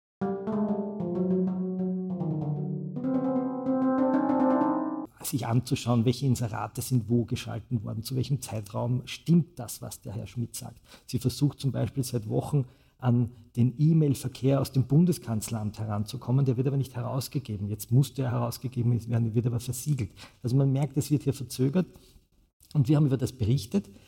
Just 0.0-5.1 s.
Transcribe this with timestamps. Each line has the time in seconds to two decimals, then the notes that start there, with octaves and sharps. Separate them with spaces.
0.21 G3
0.47 A3
0.52 G#3
0.68 G3
1.00 F3
1.15 F#3
1.31 F#3
1.47 F#3
1.79 F#3
2.10 F3
2.20 D#3
2.31 D3
2.41 D3
2.56 F#3
2.96 B3
3.04 C4
3.14 B3 C#4
3.24 C4
3.36 B3
3.66 C4
3.82 C4
3.98 C4 D4
4.13 C#4 D#4
4.29 C4 D4
4.40 C4 D4
4.50 D4 E4
4.61 C#4 D#4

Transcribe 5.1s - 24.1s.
sich anzuschauen, welche Inserate sind wo geschalten worden, zu welchem Zeitraum stimmt das, was der Herr Schmidt sagt. Sie versucht zum Beispiel seit Wochen an den E-Mail-Verkehr aus dem Bundeskanzleramt heranzukommen. Der wird aber nicht herausgegeben. Jetzt muss der herausgegeben werden, wird aber versiegelt. Also man merkt, es wird hier verzögert. Und wir haben über das berichtet.